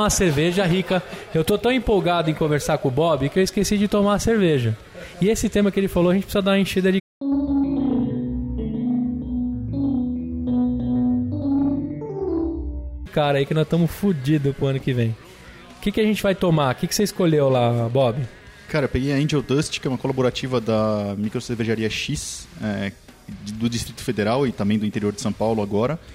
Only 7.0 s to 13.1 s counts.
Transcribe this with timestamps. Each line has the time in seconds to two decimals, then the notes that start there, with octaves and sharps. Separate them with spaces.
7.21 C#4
7.32 C#2 D4
7.47 C#2 C#4
7.63 E3 C#4
7.76 C#3 B3
7.90 A3
7.95 B2
8.03 B3
8.10 B2
8.27 B1
8.42 B1
8.58 D3 A3
8.74 D3 B3
8.89 D3
9.05 D2
9.22 B1 B3
9.37 B1
9.53 A2
9.68 E3 C#4
9.84 D2 B3
10.00 D2
10.16 E3
10.32 D2
10.47 B2 B3
10.63 B1
10.80 B2 B3
10.95 B2
11.10 G2
11.27 G1
11.32 D4
11.42 G1 C#4
11.58 E3 D4
11.74 D3
11.90 D3
12.01 A4
12.06 D3 G4
12.18 D2 F#4
12.28 E4
12.36 B1 D4
12.52 B1
12.68 B1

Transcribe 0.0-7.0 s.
uma cerveja, Rica. Eu tô tão empolgado em conversar com o Bob que eu esqueci de tomar a cerveja. E esse tema que ele falou, a gente precisa dar uma enchida de